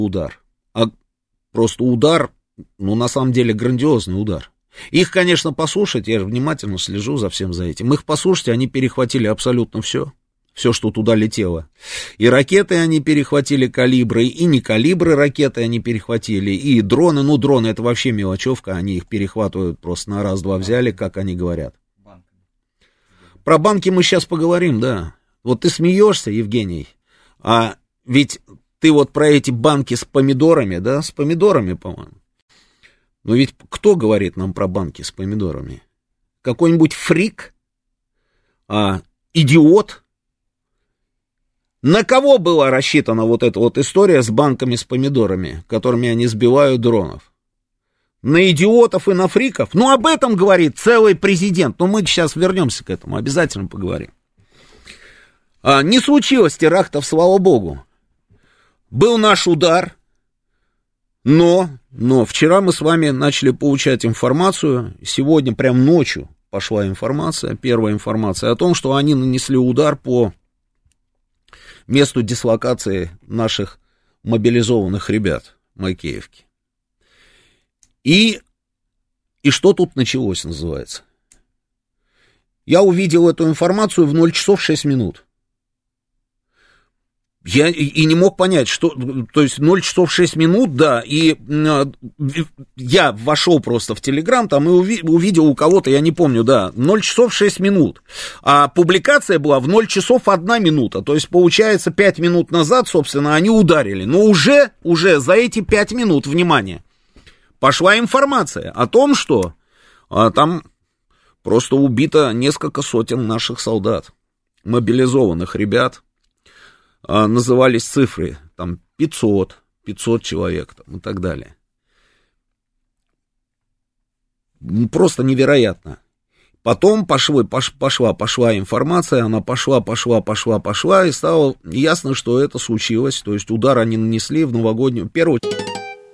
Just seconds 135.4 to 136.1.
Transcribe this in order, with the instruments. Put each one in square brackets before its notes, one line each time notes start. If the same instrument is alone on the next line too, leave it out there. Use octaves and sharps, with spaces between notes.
[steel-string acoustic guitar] G#4
B4
A5
A#5
G5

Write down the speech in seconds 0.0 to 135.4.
удар, а просто удар, ну, на самом деле, грандиозный удар. Их, конечно, послушать, я внимательно слежу за всем за этим. Их послушать, они перехватили абсолютно все, все, что туда летело. И ракеты они перехватили калибры, и не калибры ракеты они перехватили, и дроны, ну, дроны это вообще мелочевка, они их перехватывают просто на раз-два взяли, как они говорят. Про банки мы сейчас поговорим, да. Вот ты смеешься, Евгений, а ведь ты вот про эти банки с помидорами, да, с помидорами, по-моему. Но ведь кто говорит нам про банки с помидорами? Какой-нибудь фрик? А, идиот? На кого была рассчитана вот эта вот история с банками с помидорами, которыми они сбивают дронов? На идиотов и на фриков? Ну, об этом говорит целый президент. Но мы сейчас вернемся к этому, обязательно поговорим. А, не случилось терактов, слава богу. Был наш удар, но, но вчера мы с вами начали получать информацию, сегодня прям ночью пошла информация, первая информация о том, что они нанесли удар по месту дислокации наших мобилизованных ребят Макеевки. И, и что тут началось, называется? Я увидел эту информацию в 0 часов 6 минут. Я и не мог понять, что, то есть 0 часов 6 минут, да, и э, я вошел просто в Телеграм, там и уви, увидел у кого-то, я не помню, да, 0 часов 6 минут, а публикация была в 0 часов 1 минута, то есть получается 5 минут назад, собственно, они ударили, но уже, уже за эти 5 минут, внимание, пошла информация о том, что а, там просто убито несколько сотен наших солдат, мобилизованных ребят, а, назывались цифры, там 500, 500 человек там, и так далее. Просто невероятно. Потом пошло, пош, пошла, пошла информация, она пошла, пошла, пошла, пошла, и стало ясно, что это случилось. То есть удар они нанесли в новогоднюю, первого